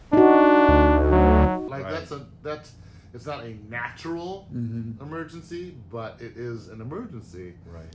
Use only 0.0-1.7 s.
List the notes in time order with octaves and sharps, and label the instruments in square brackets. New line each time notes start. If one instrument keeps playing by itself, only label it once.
[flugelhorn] D4 [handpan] D#4 F#4
[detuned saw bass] D2
[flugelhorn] F#3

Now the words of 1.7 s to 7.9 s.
Like Right. that's a that's it's not a natural Mm-hmm. emergency, but it is an emergency. Right.